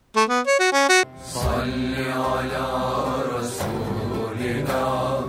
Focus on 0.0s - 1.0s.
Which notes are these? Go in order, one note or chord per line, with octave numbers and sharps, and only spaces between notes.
A3
B3
C#5
F#4
C#4
F#4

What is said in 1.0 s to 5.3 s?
Salli ala Resulina